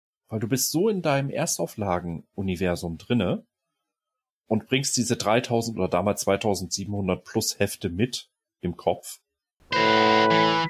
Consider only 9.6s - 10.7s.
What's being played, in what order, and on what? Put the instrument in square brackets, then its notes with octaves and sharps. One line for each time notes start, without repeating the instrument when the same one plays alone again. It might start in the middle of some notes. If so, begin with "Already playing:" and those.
[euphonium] A2 [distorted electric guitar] F#4 C5 [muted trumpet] B4
[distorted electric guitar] E3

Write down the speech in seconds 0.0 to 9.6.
Weil du bist so in deinem Erstauflagen-Universum drinne und bringst diese 3000 oder damals 2700 plus Hefte mit im Kopf